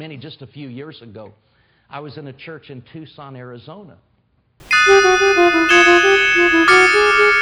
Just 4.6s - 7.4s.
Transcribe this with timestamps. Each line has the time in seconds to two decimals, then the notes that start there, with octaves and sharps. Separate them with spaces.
4.71 D#6 F#6 A6 C7 D#7
4.87 G4
5.03 F#4
5.20 G4
5.36 F4
5.53 E4
5.69 F4 D#6 G#6 C#7 E7 G7
5.86 F4
6.03 G4
6.35 F4
6.51 E4
6.68 F#4 D6 F6 A6 C#7
6.93 G#4
7.17 G#4